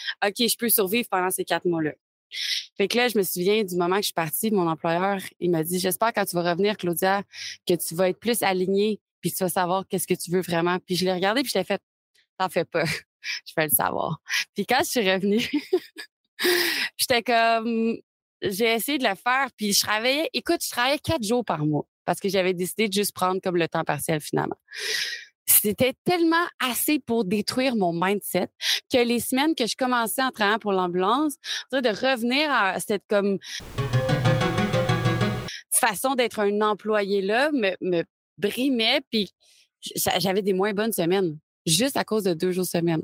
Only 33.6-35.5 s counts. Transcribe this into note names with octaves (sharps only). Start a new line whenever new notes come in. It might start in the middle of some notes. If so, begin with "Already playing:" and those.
C#3
C3
D3 E3
D#3 F3
E3 F#3
F#3 G#3
F3 G3
E3 F#3
E3 F#3
F#3 G#3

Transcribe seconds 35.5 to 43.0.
façon d'être un employé là me, me brimait puis j'avais des moins bonnes semaines juste à cause de deux jours semaine.